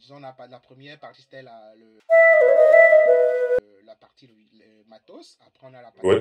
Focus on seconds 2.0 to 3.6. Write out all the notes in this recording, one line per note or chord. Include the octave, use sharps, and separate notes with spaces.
E5
D#5
B4
C#5
D#5
E5
D#5
B4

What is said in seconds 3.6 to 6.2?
la partie le, matos. Après, on a la partie Ouais.